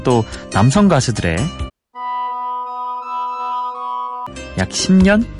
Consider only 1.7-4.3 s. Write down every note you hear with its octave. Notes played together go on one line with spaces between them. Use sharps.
B3 B5
B3
B3 D#6
B3 E6
E6
B3
D#6
B3 C#6
B3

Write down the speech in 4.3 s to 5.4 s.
약 10년?